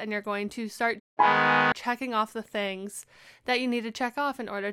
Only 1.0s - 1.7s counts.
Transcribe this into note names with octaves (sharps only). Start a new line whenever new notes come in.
D#3 G#3 B3 G#5 B5